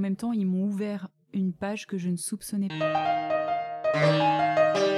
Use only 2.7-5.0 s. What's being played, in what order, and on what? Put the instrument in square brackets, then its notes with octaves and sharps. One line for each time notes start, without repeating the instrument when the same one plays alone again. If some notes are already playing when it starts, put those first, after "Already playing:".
Already playing: [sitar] D#3
[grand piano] D#5
G5
F5
D#5
F5
D#5
[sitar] D3
[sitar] D#3 [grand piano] D5
[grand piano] G#5
F5
D#5
[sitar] G3 [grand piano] D5